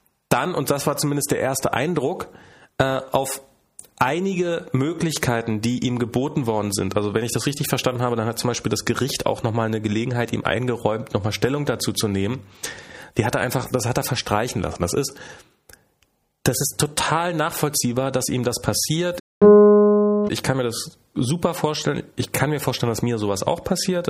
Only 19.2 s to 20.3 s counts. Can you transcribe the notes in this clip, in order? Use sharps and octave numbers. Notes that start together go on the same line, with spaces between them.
G#3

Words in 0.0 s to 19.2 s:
dann, und das war zumindest der erste Eindruck, äh, auf einige Möglichkeiten, die ihm geboten worden sind. Also wenn ich das richtig verstanden habe, dann hat zum Beispiel das Gericht auch nochmal eine Gelegenheit ihm eingeräumt, nochmal Stellung dazu zu nehmen. Die hat er einfach, das hat er verstreichen lassen. Das ist, das ist total nachvollziehbar, dass ihm das passiert.